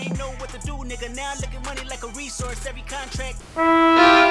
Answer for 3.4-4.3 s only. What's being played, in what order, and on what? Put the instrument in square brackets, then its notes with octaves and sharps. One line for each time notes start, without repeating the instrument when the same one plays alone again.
[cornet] E4
[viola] F4 G4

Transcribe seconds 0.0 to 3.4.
ain't know what to do, nigga. Now I look at money like a resource. Every contract